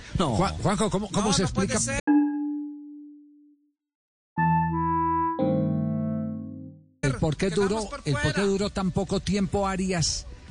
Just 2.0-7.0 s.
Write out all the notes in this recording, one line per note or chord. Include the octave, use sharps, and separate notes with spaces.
D4
E2 A5
E4
G2 D#3 A3 C4